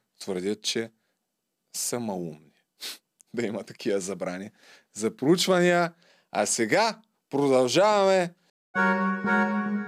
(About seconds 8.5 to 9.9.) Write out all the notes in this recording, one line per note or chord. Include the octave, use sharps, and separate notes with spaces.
G3 F#4 A#4 C#5 F#5
G#3 F#4 A#4 C#5 F#5
G#3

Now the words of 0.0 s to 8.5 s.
твърдят, че са малумни да има такива забрани за проучвания. А сега продължаваме